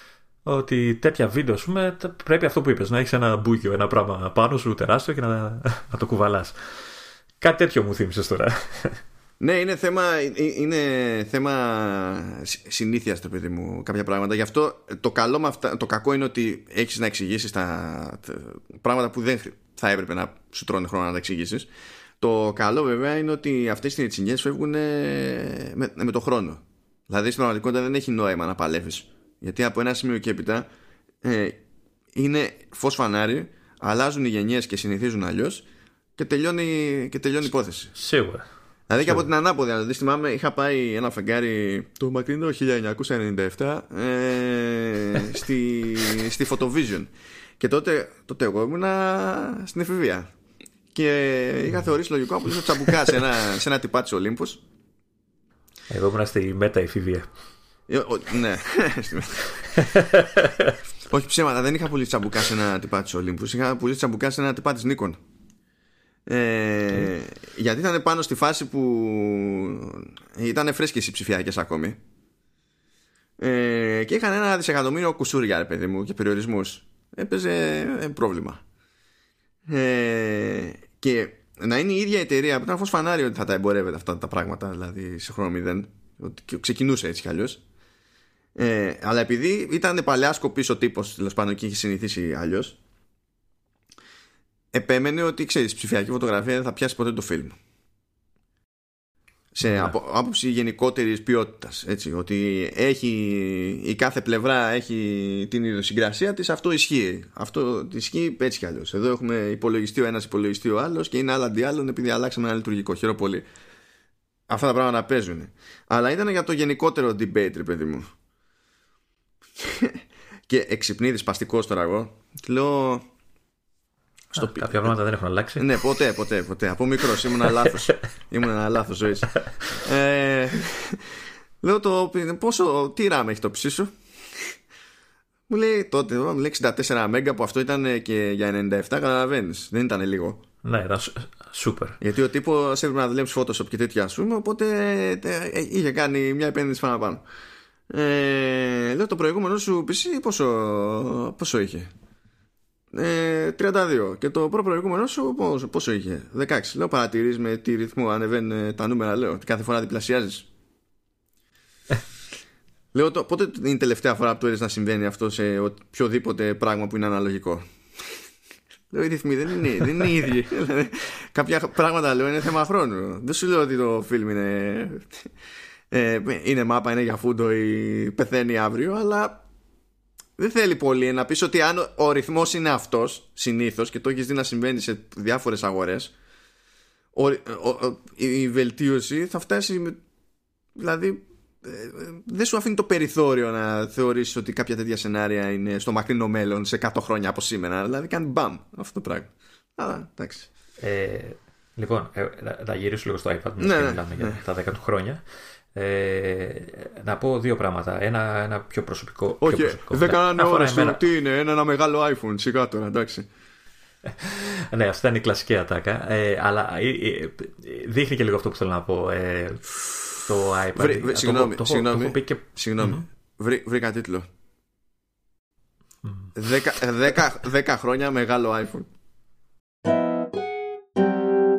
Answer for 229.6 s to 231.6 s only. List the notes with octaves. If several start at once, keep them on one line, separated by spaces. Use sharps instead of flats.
F3 B3 E4 D#5 E5
G#4 F#5
F#3 G3 C4 G4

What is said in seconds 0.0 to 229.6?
ότι τέτοια βίντεο, ας πούμε, πρέπει αυτό που είπες, να έχεις ένα μπούκιο, ένα πράγμα πάνω σου τεράστιο και να, να το κουβαλάς. Κάτι τέτοιο μου θύμισες τώρα. Ναι, είναι θέμα, είναι θέμα συνήθειας το παιδί μου κάποια πράγματα. Γι' αυτό το, καλό με αυτά, το κακό είναι ότι έχεις να εξηγήσεις τα, πράγματα που δεν θα έπρεπε να σου τρώνε χρόνο να τα εξηγήσεις. Το καλό βέβαια είναι ότι αυτές οι τσινιέ φεύγουν με, με το χρόνο. Δηλαδή στην πραγματικότητα δεν έχει νόημα να παλεύεις. Γιατί από ένα σημείο και έπειτα ε, είναι φως φανάρι, αλλάζουν οι γενιές και συνηθίζουν αλλιώς και τελειώνει, και τελειώνει η υπόθεση. Σίγουρα. Δηλαδή και από την ανάποδη, δηλαδή θυμάμαι, είχα πάει ένα φεγγάρι το μακρινό 1997 ε, στη, στη Photovision. Και τότε, τότε εγώ ήμουν στην εφηβεία. Και είχα θεωρήσει λογικό να τσαμπουκά σε ένα, σε ένα τυπάτσι Ολύμπους. Εγώ ήμουν στη μετα εφηβεία. Ε, ναι. Όχι ψέματα, δεν είχα πολύ τσαμπουκά σε ένα τυπάτσι Ολύμπους. Είχα πολύ τσαμπουκά σε ένα τυπάτσι Νίκον. Ε, γιατί ήταν πάνω στη φάση που ήταν φρέσκες οι ψηφιακές ακόμη. Ε, και είχαν ένα δισεκατομμύριο κουσούρια ρε παιδί μου και περιορισμούς. Έπαιζε ε, πρόβλημα. Ε, και να είναι η ίδια εταιρεία που ήταν φως φανάρι ότι θα τα εμπορεύεται αυτά τα πράγματα δηλαδή σε χρόνο μηδέν ότι ξεκινούσε έτσι κι αλλιώς. Ε, αλλά επειδή ήταν παλιά σκοπής τύπος τέλος πάντων και είχε συνηθίσει αλλιώς επέμενε ότι ξέρεις, ψηφιακή φωτογραφία δεν θα πιάσει ποτέ το φιλμ. Σε yeah. Ναι. άποψη γενικότερης ποιότητας. Ότι έχει, η κάθε πλευρά έχει την ιδιοσυγκρασία της, αυτό ισχύει. Αυτό ισχύει έτσι κι αλλιώς. Εδώ έχουμε υπολογιστή ο ένας, υπολογιστή ο άλλος και είναι άλλα αντί άλλων επειδή αλλάξαμε ένα λειτουργικό. Χαίρο πολύ. Αυτά τα πράγματα παίζουν. Αλλά ήταν για το γενικότερο debate, ρε παιδί μου. και εξυπνίδης παστικός τώρα εγώ. Λέω, στο... κάποια πράγματα δεν έχουν αλλάξει. Ναι, ποτέ, ποτέ, ποτέ. Από μικρός ήμουν λάθος. ήμουν ένα λάθος ζωής. Ε, λέω το. Πόσο. Τι ράμ έχει το ψήσο σου; Μου λέει τότε, μου λέει 64 μέγα που αυτό ήταν και για 97, καταλαβαίνεις. Δεν ήταν λίγο. Ναι, ήταν σούπερ. Γιατί ο τύπος έπρεπε να δουλέψει Photoshop και τέτοια, ας πούμε, οπότε ε, είχε κάνει μια επένδυση πάνω. Ε, λέω το προηγούμενο σου PC πόσο, πόσο είχε; 32 ε, και το πρώτο προηγούμενο σου πόσο, πόσο είχε; 16 λέω παρατηρείς με τι ρυθμό ανεβαίνουν τα νούμερα λέω κάθε φορά διπλασιάζεις λέω το, πότε είναι η τελευταία φορά που του να συμβαίνει αυτό σε οποιοδήποτε πράγμα που είναι αναλογικό; Λέω οι ρυθμοί δεν είναι, δεν είναι οι ίδιοι. Δηλαδή, κάποια πράγματα λέω είναι θέμα χρόνου. Δεν σου λέω ότι το φιλμ είναι, ε, είναι μάπα, είναι για φούντο ή πεθαίνει αύριο, αλλά δεν θέλει πολύ να πεις ότι αν ο ρυθμός είναι αυτός συνήθως και το έχεις δει να συμβαίνει σε διάφορες αγορές, η βελτίωση θα φτάσει. Δηλαδή, ε, δεν σου αφήνει το περιθώριο να θεωρήσεις ότι κάποια τέτοια σενάρια είναι στο μακρινό μέλλον σε 100 χρόνια από σήμερα. Δηλαδή, κάνει μπαμ αυτό το πράγμα. Αλλά εντάξει. Ε, λοιπόν, ε, θα γυρίσω λίγο στο iPad, ναι, ναι, μιλάμε για ναι. τα 10 του χρόνια. Ε, να πω δύο πράγματα. Ένα, ένα πιο προσωπικό. Όχι, δεν κάνανε ώρα σου. Τι είναι, ένα, ένα μεγάλο iPhone, σιγά τώρα, εντάξει. ναι, αυτή ήταν η κλασική ατάκα. Ε, αλλά ε, ε, δείχνει και λίγο αυτό που θέλω να πω. Ε, το iPad. Βρή, βρή, συγγνώμη, το, συγγνώμη, το και... συγγνώμη. Mm-hmm. Βρή, βρήκα τίτλο. Δέκα, δέκα, δέκα χρόνια μεγάλο iPhone.